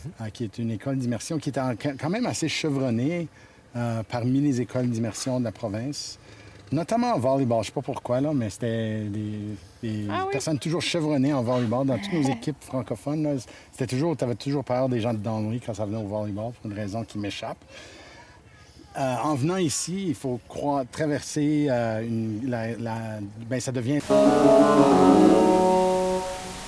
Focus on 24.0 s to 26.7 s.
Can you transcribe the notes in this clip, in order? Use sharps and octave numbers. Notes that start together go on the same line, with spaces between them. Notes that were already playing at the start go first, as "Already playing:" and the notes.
C#3 G#3
D3 B3
C#3 A3
D3 G#3
C#3 F#3
F#2
G#2
A2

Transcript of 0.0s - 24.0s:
euh, qui est une école d'immersion qui est en- quand même assez chevronnée euh, parmi les écoles d'immersion de la province. Notamment en volleyball. Je sais pas pourquoi, là, mais c'était des, des Ah oui? personnes toujours chevronnées en volleyball dans toutes nos équipes francophones. C'était toujours, tu avais toujours peur des gens de Donley quand ça venait au volleyball pour une raison qui m'échappe. Euh, en venant ici, il faut croire, traverser euh, une- la, la- ben, ça devient